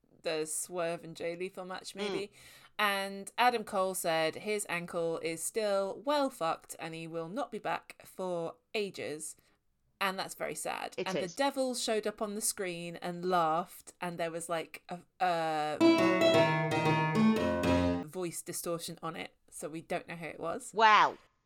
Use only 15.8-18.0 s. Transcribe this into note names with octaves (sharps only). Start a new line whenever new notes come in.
E4
F#3
E5
D#3
D#3
D#3
A3
F2
F2